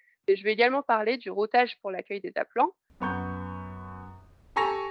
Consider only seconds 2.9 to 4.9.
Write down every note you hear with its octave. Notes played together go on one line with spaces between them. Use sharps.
F#2 B3 C#6 G6
G4 A4 G#5 C#6 A#6 F7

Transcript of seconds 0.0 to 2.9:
Je vais également parler du routage pour l'accueil des appelants